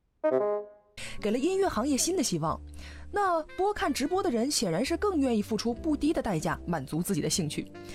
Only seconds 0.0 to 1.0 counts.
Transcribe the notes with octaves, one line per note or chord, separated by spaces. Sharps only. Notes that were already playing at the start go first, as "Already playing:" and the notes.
D#4
C3
G#3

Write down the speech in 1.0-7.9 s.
给了音乐行业新的希望。那播看直播的人显然是更愿意付出不低的代价满足自己的兴趣。